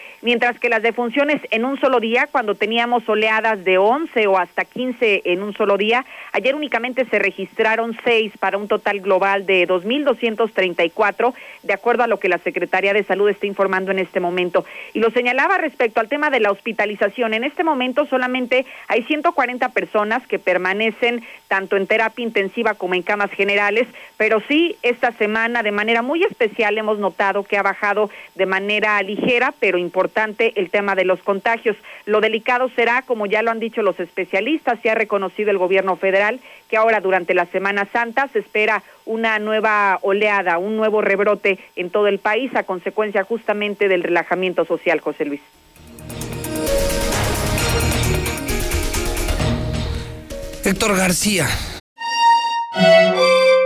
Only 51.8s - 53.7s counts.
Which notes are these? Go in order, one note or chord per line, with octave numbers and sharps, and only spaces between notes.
A#5
F#3 E5 F#5
C5 D6